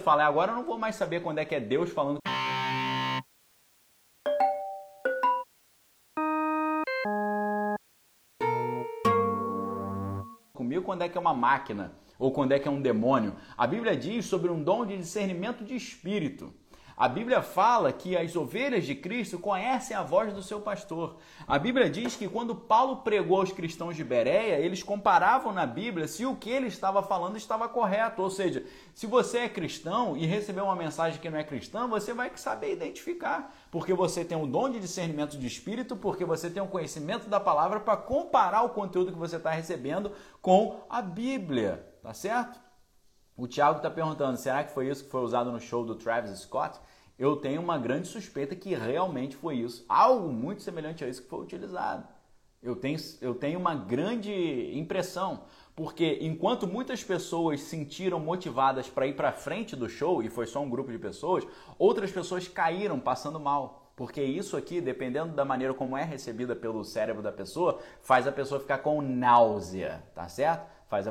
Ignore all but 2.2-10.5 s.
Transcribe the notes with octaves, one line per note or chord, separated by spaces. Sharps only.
C3 G3
D5
G5
C5
B5
D#4
C5
G#3
B2 A4 A#4
G2 A#3 C#6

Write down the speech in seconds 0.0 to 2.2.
fala, agora eu não vou mais saber quando é que é Deus falando